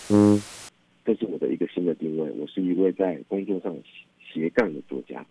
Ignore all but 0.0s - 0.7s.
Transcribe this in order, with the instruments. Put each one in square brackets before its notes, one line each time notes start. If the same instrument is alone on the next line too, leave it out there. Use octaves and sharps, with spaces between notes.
[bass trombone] G#2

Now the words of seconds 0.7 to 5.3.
这是我的一个新的定位，我是一位在工作上斜杠的作家。